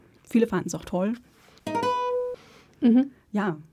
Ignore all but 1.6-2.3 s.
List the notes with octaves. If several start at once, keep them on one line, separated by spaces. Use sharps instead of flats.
D#4
A#4
B4